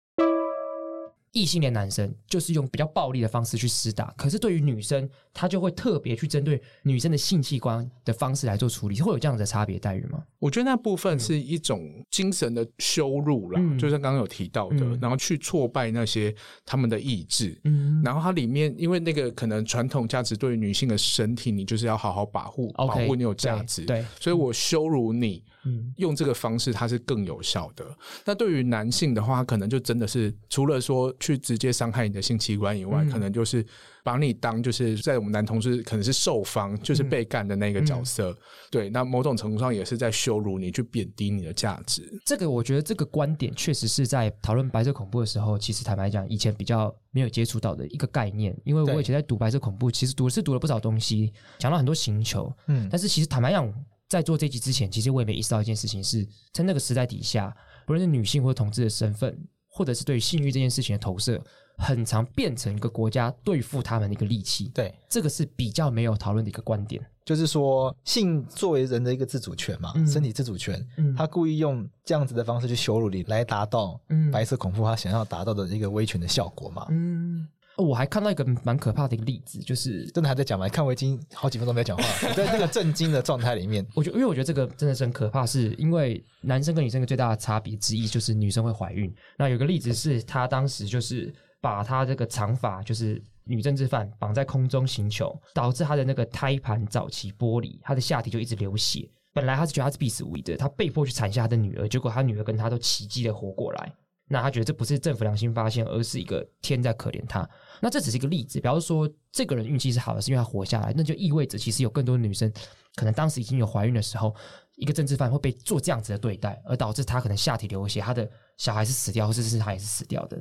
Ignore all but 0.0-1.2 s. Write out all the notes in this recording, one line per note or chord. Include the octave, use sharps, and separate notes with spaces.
E4 C#5 D#5 D6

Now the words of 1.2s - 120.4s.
异性恋男生就是用比较暴力的方式去施打，可是对于女生，他就会特别去针对女生的性器官的方式来做处理，会有这样的差别待遇吗？我觉得那部分是一种精神的羞辱啦，嗯、就像刚刚有提到的，嗯、然后去挫败那些他们的意志。嗯，然后它里面因为那个可能传统价值对于女性的身体，你就是要好好保护，okay, 保护你有价值。对，对所以我羞辱你，嗯，用这个方式它是更有效的。那对于男性的话，可能就真的是除了说。去直接伤害你的性器官以外，嗯、可能就是把你当就是在我们男同志可能是受方，就是被干的那个角色。嗯、对，那某种程度上也是在羞辱你，去贬低你的价值。这个我觉得这个观点确实是在讨论白色恐怖的时候，其实坦白讲，以前比较没有接触到的一个概念。因为我以前在读白色恐怖，其实读是读了不少东西，讲到很多刑求。嗯，但是其实坦白讲，在做这集之前，其实我也没意识到一件事情是，是在那个时代底下，不论是女性或者同志的身份。或者是对性欲这件事情的投射，很常变成一个国家对付他们的一个利器。对，这个是比较没有讨论的一个观点。就是说，性作为人的一个自主权嘛，嗯、身体自主权，嗯、他故意用这样子的方式去羞辱你，来达到白色恐怖他想要达到的一个威权的效果嘛。嗯。我还看到一个蛮可怕的一个例子，就是真的还在讲吗？看我已经好几分钟没有讲话，我在那个震惊的状态里面。我觉得，因为我觉得这个真的是很可怕，是因为男生跟女生的最大的差别之一就是女生会怀孕。那有个例子是，他当时就是把他这个长发，就是女政治犯绑在空中行球，导致他的那个胎盘早期剥离，他的下体就一直流血。本来他是觉得他是必死无疑的，他被迫去产下他的女儿，结果他女儿跟他都奇迹的活过来。那他觉得这不是政府良心发现，而是一个天在可怜他。那这只是一个例子，比方说这个人运气是好的，是因为他活下来，那就意味着其实有更多女生可能当时已经有怀孕的时候，一个政治犯会被做这样子的对待，而导致他可能下体流血，他的小孩是死掉，或者是他也是死掉的。